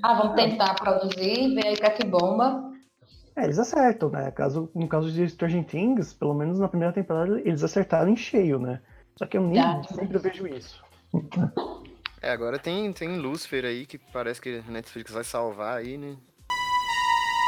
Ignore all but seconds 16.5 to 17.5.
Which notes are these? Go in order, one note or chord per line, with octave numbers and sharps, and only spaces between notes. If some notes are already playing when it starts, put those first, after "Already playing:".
Already playing: B5
A#5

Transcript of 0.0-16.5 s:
Ah, vamos tentar produzir, ver aí é que bomba. É, eles acertam, né? Caso, no caso de Stranger Things, pelo menos na primeira temporada, eles acertaram em cheio, né? Só que eu nem Tá. sempre vejo isso. É, agora tem, tem Lucifer aí, que parece que a Netflix vai salvar aí, né?